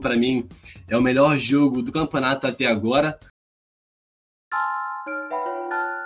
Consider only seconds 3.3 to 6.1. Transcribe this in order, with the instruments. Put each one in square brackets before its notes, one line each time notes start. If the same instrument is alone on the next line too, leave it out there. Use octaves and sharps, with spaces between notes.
[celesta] G#5 A5 C6 E6 F6 A6
D#4 C#5 F6 D7
B4 E5 F#5 G5 B5
F4 C#5 G5
A5 F6 F#6 A6